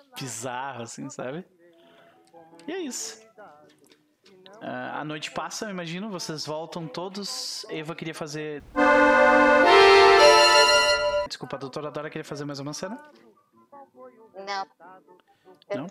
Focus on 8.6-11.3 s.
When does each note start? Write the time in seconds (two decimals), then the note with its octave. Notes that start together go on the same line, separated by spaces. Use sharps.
8.77 B3 D4 C5
9.65 F4 G4 A4 A#4 A5
10.20 D5 B5 F6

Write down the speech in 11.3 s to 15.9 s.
Desculpa, a doutora Dora queria fazer mais uma cena? Não. Eu, Não?